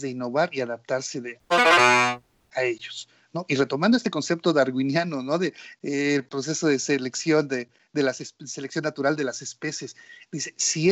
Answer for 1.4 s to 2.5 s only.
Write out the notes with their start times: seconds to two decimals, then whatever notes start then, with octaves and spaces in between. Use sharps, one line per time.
1.51 F3
1.58 B3
1.64 E3
1.71 F3
1.77 B2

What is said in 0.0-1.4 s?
de innovar y adaptarse